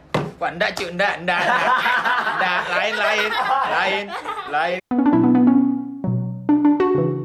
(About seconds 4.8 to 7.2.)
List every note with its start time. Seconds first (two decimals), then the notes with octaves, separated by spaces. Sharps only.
4.91 B3
4.99 C#4
5.06 D4
5.13 B2 F#3 E4
5.24 B3
5.35 B3
5.47 C#4
6.04 B2 F#3
6.49 D4
6.65 D4
6.80 F#4
6.95 C#3 E3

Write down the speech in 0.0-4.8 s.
Wah, enggak cuy, enggak, enggak, enggak, lain, lain, lain, lain.